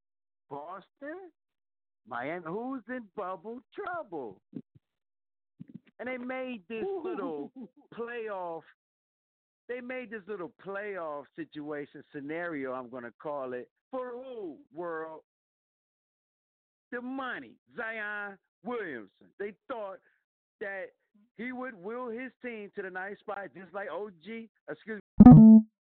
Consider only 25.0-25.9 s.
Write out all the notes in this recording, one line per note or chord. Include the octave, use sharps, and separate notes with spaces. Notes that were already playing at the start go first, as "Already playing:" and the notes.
G#3
B3
D#3
A3